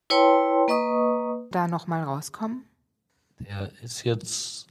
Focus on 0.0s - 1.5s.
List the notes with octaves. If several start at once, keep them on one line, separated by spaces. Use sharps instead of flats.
E4 B4 C#5 G5 A5 C6
A#3 B4 D#5 C#6 D#6